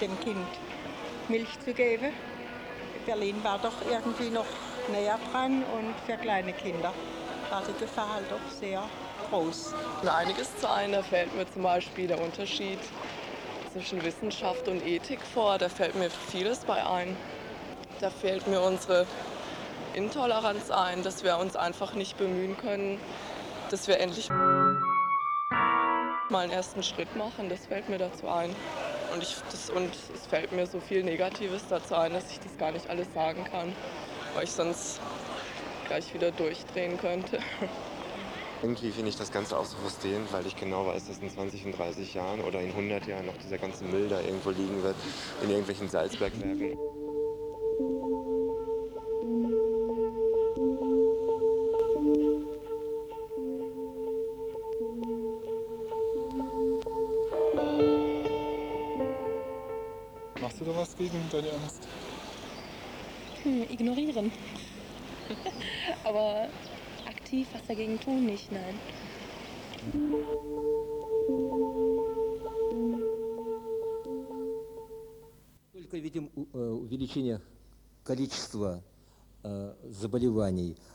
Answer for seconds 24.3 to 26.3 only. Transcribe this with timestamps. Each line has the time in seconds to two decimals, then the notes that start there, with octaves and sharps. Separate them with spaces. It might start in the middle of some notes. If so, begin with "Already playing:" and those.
Already playing: C#3 F#3 C#4 E6
24.82 C#6
25.17 D6
25.51 B3 E4 A#4 C#5 D6
25.85 B5
26.10 D6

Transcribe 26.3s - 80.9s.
mal einen ersten Schritt machen. Das fällt mir dazu ein. Und, ich, das, und es fällt mir so viel Negatives dazu ein, dass ich das gar nicht alles sagen kann, weil ich sonst gleich wieder durchdrehen könnte. Irgendwie finde ich das Ganze auch so frustrierend, weil ich genau weiß, dass in 20 und 30 Jahren oder in 100 Jahren noch dieser ganze Müll da irgendwo liegen wird, in irgendwelchen Salzbergwerken. Gegen deine Angst? Hm, ignorieren. Aber aktiv was dagegen tun nicht, nein. только видим э, увеличение количества э, заболеваний,